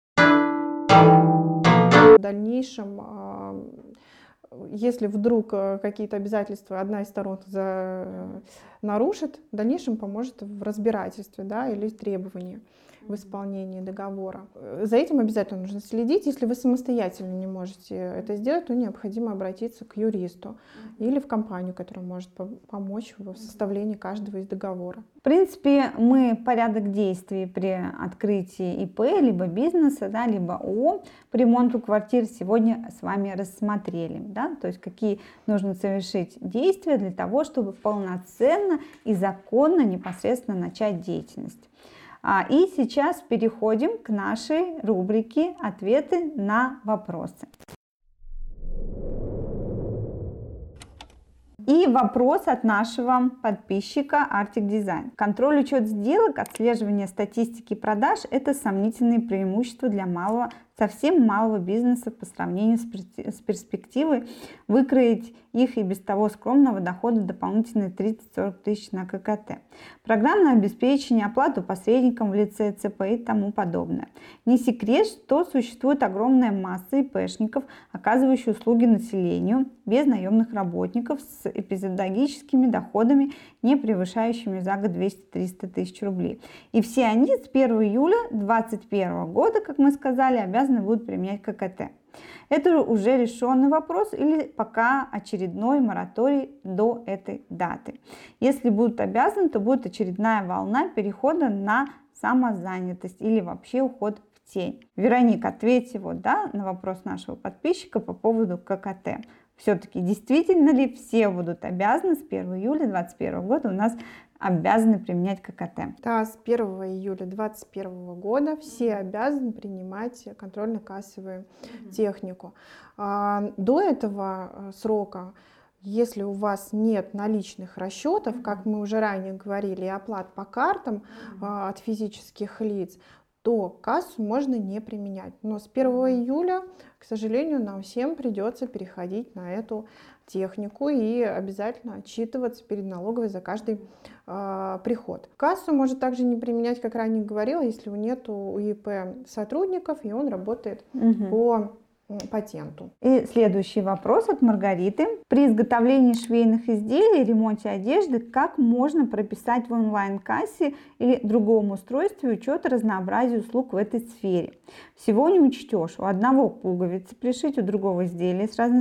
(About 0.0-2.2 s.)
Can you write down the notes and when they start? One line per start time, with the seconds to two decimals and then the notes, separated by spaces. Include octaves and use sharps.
0.18 D4 E4 B4
0.89 D#3 E3 G3
1.64 B2 F3 A#3
1.91 A#3 B3 D4 F#4 A4